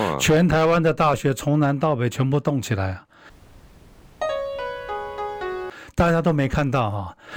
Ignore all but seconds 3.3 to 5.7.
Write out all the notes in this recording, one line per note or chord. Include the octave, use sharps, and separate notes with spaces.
D#5
C#5
B4
G#4
G#4
F#4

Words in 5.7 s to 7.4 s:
大家都没看到哈，